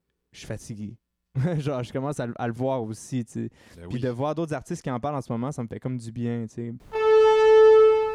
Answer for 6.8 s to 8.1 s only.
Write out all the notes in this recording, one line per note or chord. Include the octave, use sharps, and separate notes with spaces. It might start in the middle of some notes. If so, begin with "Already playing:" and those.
A4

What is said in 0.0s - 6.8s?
je suis fatigué. Genre, je commence à, le- à le voir aussi, tu sais. Ben Puis oui. de voir d'autres artistes qui en parlent en ce moment, ça me fait comme du bien, tu sais.